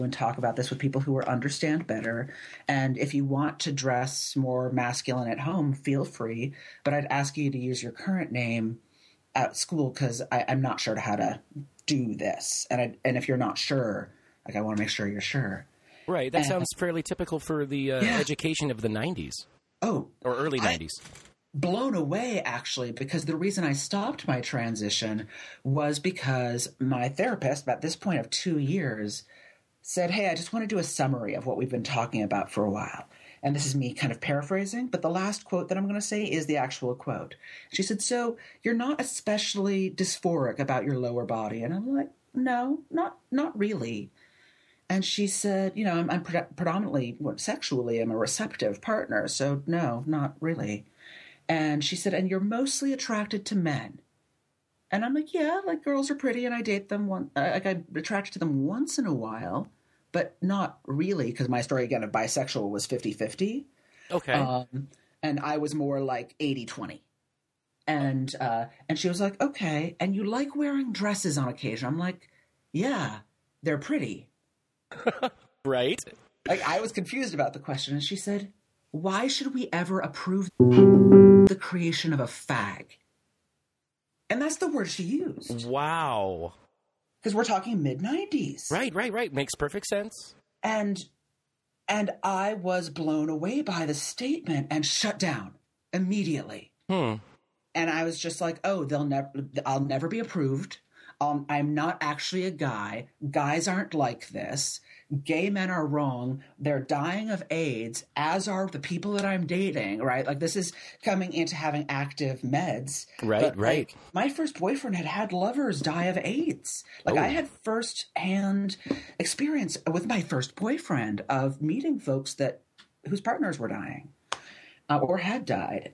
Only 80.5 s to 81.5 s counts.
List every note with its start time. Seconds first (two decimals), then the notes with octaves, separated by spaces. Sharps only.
80.60 B2
80.77 G3
80.94 G3
81.12 G3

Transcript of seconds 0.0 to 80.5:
and talk about this with people who are understand better. And if you want to dress more masculine at home, feel free. But I'd ask you to use your current name at school because I'm not sure how to do this. And I, and if you're not sure, like I want to make sure you're sure." Right. That sounds fairly typical for the uh, Yeah. education of the 90s Oh, or early I- 90s. Blown away actually because the reason I stopped my transition was because my therapist at this point of 2 years said, "Hey, I just want to do a summary of what we've been talking about for a while." And this is me kind of paraphrasing, but the last quote that I'm going to say is the actual quote. She said, "So, you're not especially dysphoric about your lower body." And I'm like, "No, not not really." And she said, "You know, I'm, I'm pre- predominantly sexually, I'm a receptive partner, so no, not really." And she said, "And you're mostly attracted to men." And I'm like, "Yeah, like girls are pretty, and I date them. One, uh, like I'm attracted to them once in a while, but not really because my story again of bisexual was 50-50 Okay. um, and i was more like 80-20 and uh, and she was like okay and you like wearing dresses on occasion i'm like yeah they're pretty right. like i was confused about the question and she said why should we ever approve